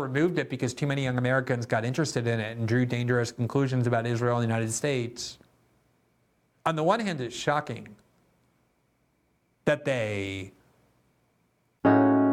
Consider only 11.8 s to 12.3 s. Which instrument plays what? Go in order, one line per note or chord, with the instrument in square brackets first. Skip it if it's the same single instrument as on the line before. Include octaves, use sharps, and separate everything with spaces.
[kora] A2 G#3 D#4 F#4 [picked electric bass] C#4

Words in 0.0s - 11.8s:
removed it because too many young Americans got interested in it and drew dangerous conclusions about Israel and the United States. On the one hand, it's shocking that they